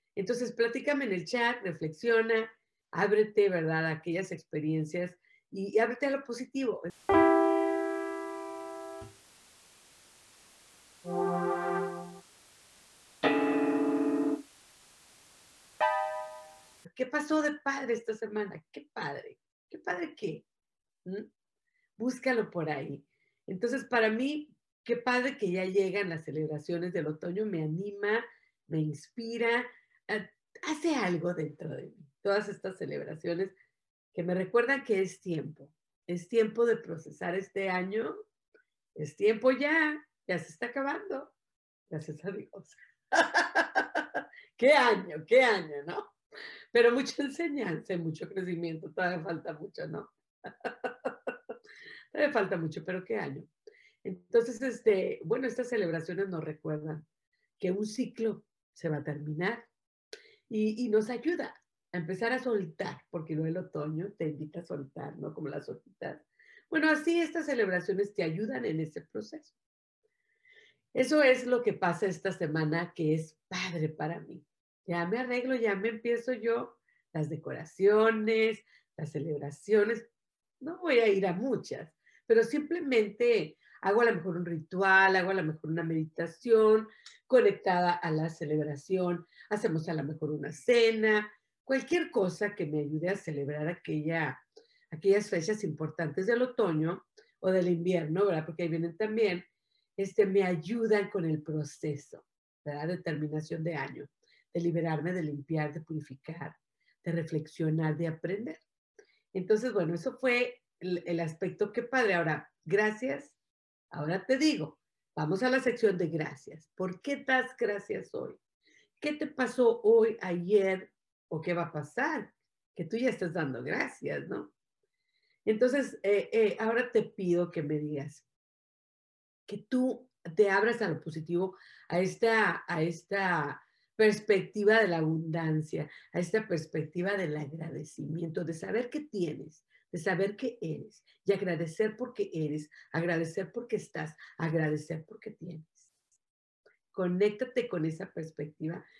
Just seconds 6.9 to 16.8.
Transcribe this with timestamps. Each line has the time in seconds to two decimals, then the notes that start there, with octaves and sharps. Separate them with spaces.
7.09 E4 G4
11.04 F3 G4
13.24 C#4 D4 E4 G#4 A4 D#5
15.81 D#5 G5 A5 B5